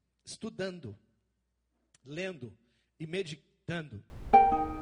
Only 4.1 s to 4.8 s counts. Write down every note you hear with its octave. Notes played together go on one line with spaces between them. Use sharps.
A#4 G5
D#4